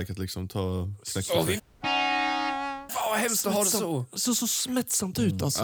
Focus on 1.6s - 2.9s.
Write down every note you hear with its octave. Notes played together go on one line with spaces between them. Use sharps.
C#4 D#4 F#5